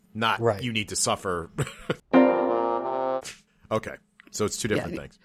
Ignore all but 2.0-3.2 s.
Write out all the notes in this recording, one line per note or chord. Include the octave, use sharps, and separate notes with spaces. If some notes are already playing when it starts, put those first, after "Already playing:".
G2 C4 F4 A#4 D5
A#2
C3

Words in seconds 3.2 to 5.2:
okay, so it's two different yeah, things.